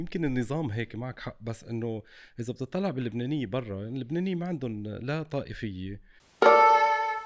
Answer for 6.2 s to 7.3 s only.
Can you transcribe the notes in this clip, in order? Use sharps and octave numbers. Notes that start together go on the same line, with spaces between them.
A4 A#4 D5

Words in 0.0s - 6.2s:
يمكن النظام هيك معك حق بس إنه إذا بتطلع باللبنانية برا اللبنانية ما عندهم لا طائفية